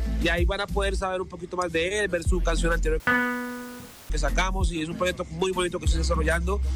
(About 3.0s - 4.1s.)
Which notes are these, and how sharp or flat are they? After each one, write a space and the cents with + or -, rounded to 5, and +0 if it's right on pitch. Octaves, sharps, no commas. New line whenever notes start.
B3 -10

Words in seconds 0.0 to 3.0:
Y ahí van a poder saber un poquito más de él, ver su canción anterior